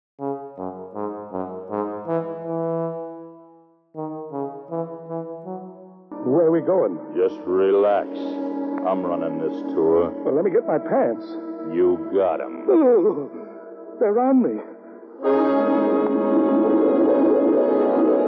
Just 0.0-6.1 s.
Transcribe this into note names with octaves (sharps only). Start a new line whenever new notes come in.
C#3
F#2
G#2
F#2
G#2
E3
E3
D#3
C#3
E3
E3
F#3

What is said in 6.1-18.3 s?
where are we going? Just relax. I'm running this tour. Well, let me get my pants. You got 'em. Oh, they're on me.